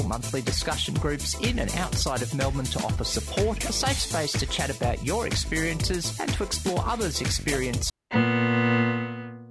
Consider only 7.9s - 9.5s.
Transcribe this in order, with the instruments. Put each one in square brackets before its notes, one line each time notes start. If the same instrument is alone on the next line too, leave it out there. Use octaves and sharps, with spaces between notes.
[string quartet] A#2 B3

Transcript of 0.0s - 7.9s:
monthly discussion groups in and outside of Melbourne to offer support, a safe space to chat about your experiences, and to explore others' experience